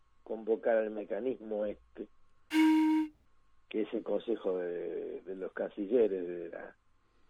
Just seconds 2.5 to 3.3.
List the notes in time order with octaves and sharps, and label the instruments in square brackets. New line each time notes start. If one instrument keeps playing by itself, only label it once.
[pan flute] D#4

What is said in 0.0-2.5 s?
convocar al mecanismo este,